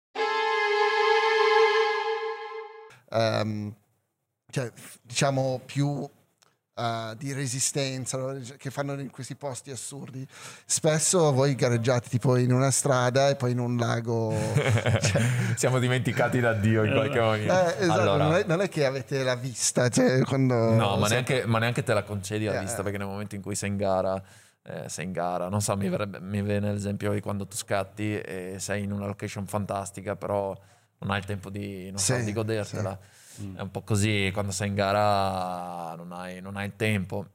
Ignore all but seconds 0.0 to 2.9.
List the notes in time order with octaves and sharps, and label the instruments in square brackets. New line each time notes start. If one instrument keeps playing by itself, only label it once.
[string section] G#4 A4 C6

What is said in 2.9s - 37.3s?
ehm, cioè, diciamo più eh, di resistenza che fanno in questi posti assurdi spesso voi gareggiate tipo in una strada e poi in un lago cioè, Siamo dimenticati da Dio in qualche modo. eh, esatto, allora, non, è, non è che avete la vista cioè, quando no, ma se- neanche, ma neanche te la concedi la Eh. vista perché nel momento in cui sei in gara, eh, sei in gara, non so, mi, verrebbe- mi viene l'esempio di quando tu scatti e sei in una location fantastica, però non hai il tempo di, non so, Sì, di godertela. È un po' così, quando sei in gara non hai, non hai il tempo.